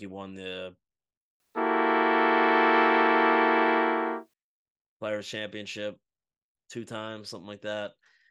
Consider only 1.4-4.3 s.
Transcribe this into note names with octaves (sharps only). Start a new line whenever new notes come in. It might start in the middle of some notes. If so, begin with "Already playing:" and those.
A#3 E4 F#4 G4 A4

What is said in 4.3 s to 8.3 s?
Players Championship two times, something like that.